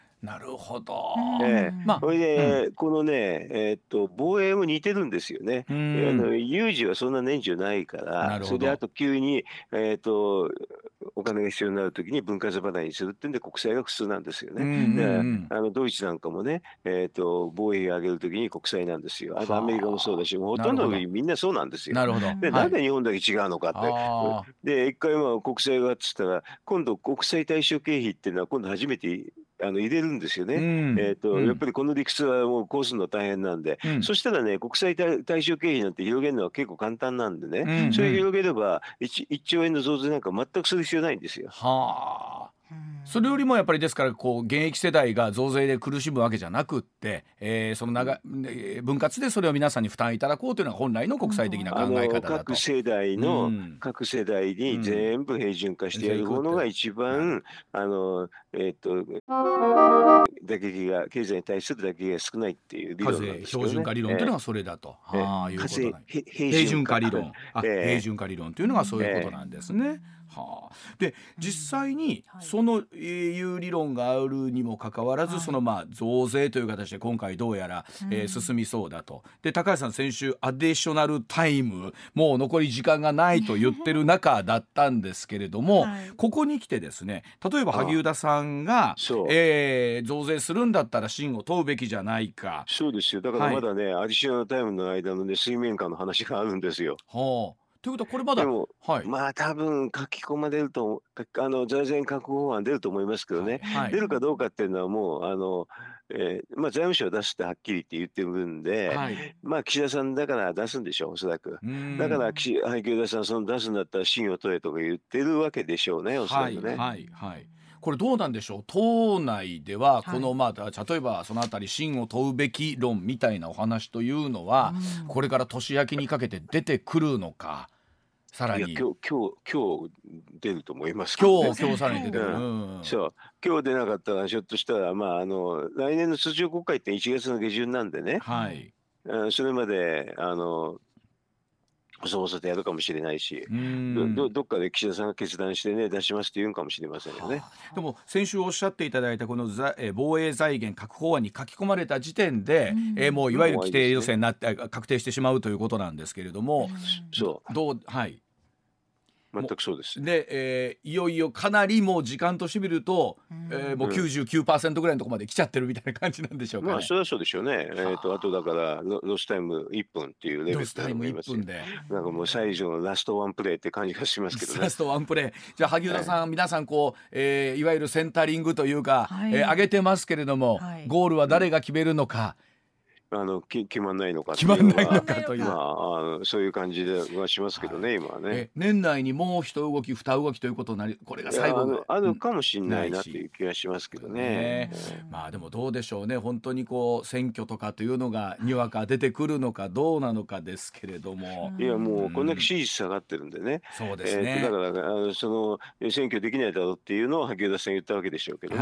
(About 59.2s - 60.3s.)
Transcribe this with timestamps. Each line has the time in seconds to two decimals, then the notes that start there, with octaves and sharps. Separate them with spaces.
59.29 C4
59.44 F#4
59.60 A#3
59.75 D#4 G4
59.89 A#3
60.05 D#4 G4